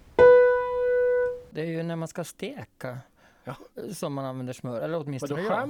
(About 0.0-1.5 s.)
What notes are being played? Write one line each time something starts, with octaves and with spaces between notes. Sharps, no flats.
B4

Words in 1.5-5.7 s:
Det är ju när man ska steka Ja. som man använder smör. Eller Men då åtminstone skär jag.